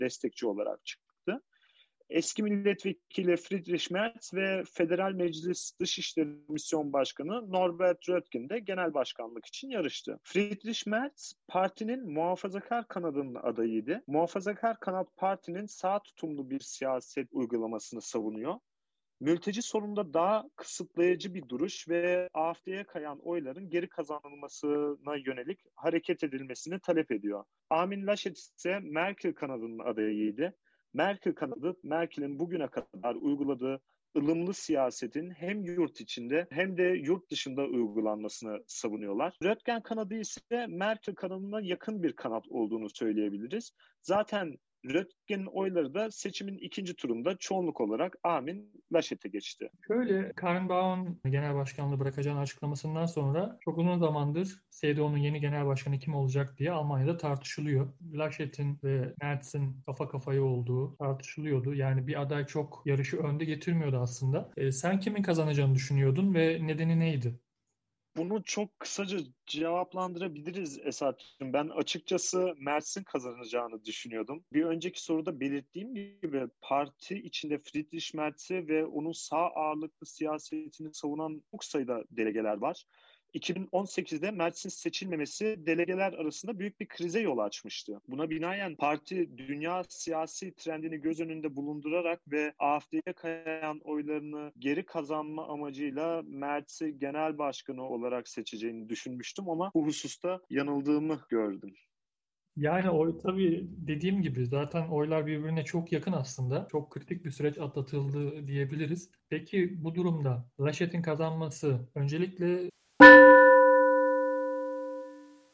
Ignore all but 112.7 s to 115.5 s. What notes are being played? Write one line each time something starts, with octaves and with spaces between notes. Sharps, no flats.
D4 C5 B5 F#6 A6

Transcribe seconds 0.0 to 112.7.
Destekçi olarak çıktı. Eski milletvekili Friedrich Merz ve Federal Meclis Dışişleri Misyon Başkanı Norbert Röttgen de genel başkanlık için yarıştı. Friedrich Merz partinin muhafazakar kanadının adayıydı. Muhafazakar kanat partinin sağ tutumlu bir siyaset uygulamasını savunuyor mülteci sorununda daha kısıtlayıcı bir duruş ve AFD'ye kayan oyların geri kazanılmasına yönelik hareket edilmesini talep ediyor. Amin Laschet ise Merkel kanadının adayıydı. Merkel kanadı Merkel'in bugüne kadar uyguladığı ılımlı siyasetin hem yurt içinde hem de yurt dışında uygulanmasını savunuyorlar. Röttgen kanadı ise Merkel kanadına yakın bir kanat olduğunu söyleyebiliriz. Zaten Röttgen'in oyları da seçimin ikinci turunda çoğunluk olarak Amin Laşet'e geçti. Şöyle Karin Baun genel başkanlığı bırakacağını açıklamasından sonra çok uzun zamandır CDU'nun yeni genel başkanı kim olacak diye Almanya'da tartışılıyor. Laşet'in ve Merz'in kafa kafaya olduğu tartışılıyordu. Yani bir aday çok yarışı önde getirmiyordu aslında. E, sen kimin kazanacağını düşünüyordun ve nedeni neydi? Bunu çok kısaca cevaplandırabiliriz Esat'cığım. Ben açıkçası Mersin kazanacağını düşünüyordum. Bir önceki soruda belirttiğim gibi parti içinde Friedrich Merz'i ve onun sağ ağırlıklı siyasetini savunan çok sayıda delegeler var. 2018'de Mersin seçilmemesi delegeler arasında büyük bir krize yol açmıştı. Buna binaen parti dünya siyasi trendini göz önünde bulundurarak ve AFD'ye kayan oylarını geri kazanma amacıyla Mert'i genel başkanı olarak seçeceğini düşünmüştüm ama bu hususta yanıldığımı gördüm. Yani oy tabii dediğim gibi zaten oylar birbirine çok yakın aslında. Çok kritik bir süreç atlatıldı diyebiliriz. Peki bu durumda Laschet'in kazanması öncelikle